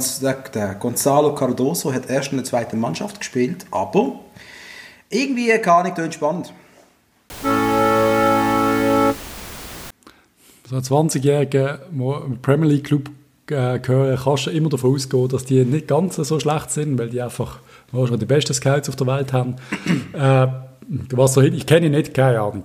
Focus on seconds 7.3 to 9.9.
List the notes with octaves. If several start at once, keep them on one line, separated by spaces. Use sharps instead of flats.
A2 C#4 A4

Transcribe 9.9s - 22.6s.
So ein 20-jähriger Premier League Club äh, gehören, kannst du immer davon ausgehen, dass die nicht ganz so schlecht sind, weil die einfach schon die besten Scouts auf der Welt haben. äh, was so, ich kenne ihn nicht, keine Ahnung.